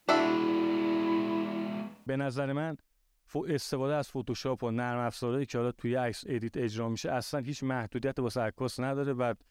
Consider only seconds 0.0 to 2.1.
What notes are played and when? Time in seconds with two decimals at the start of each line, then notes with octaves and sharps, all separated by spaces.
0.09 G#3 B3 D4 E4 F#4 E5